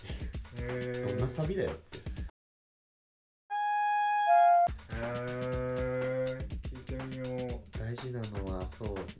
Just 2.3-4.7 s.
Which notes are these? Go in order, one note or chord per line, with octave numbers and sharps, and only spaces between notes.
G#5
F5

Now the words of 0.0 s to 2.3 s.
えどんなサビだよって。